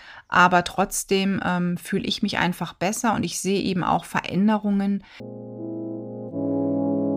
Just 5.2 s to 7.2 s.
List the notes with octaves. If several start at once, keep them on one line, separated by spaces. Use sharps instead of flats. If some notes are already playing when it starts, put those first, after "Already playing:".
Already playing: A#2 G#3 C4
E4
G#2 E3 G#3 C#4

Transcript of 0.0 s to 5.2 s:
Aber trotzdem ähm, fühle ich mich einfach besser und ich sehe eben auch Veränderungen,